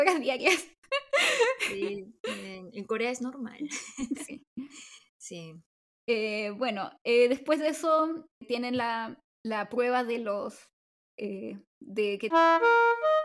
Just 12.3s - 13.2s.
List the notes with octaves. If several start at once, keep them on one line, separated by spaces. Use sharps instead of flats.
E4
A#4
D#5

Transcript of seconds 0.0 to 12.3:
horas diarias. Sí, en, en Corea es normal. Sí. Sí. Eh, bueno, eh, después de eso tienen la, la prueba de los eh, de que